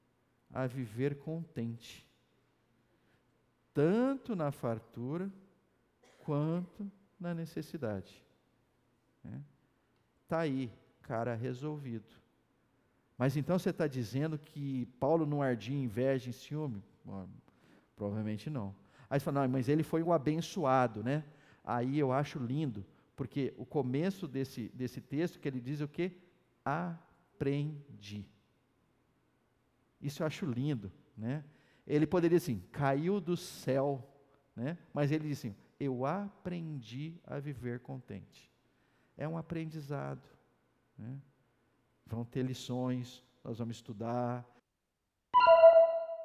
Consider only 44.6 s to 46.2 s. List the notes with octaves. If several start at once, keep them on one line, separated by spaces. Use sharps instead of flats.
B5
F6
E5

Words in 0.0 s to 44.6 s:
a viver contente, tanto na fartura quanto na necessidade. Né? Tá aí, cara resolvido. Mas então você está dizendo que Paulo não ardia em inveja e ciúme? Bom, provavelmente não. Aí você fala, não, mas ele foi um abençoado, né? Aí eu acho lindo, porque o começo desse, desse texto que ele diz o quê? Aprendi. Isso eu acho lindo, né? Ele poderia assim, caiu do céu, né? Mas ele diz assim, eu aprendi a viver contente. É um aprendizado, né? Vão ter lições, nós vamos estudar,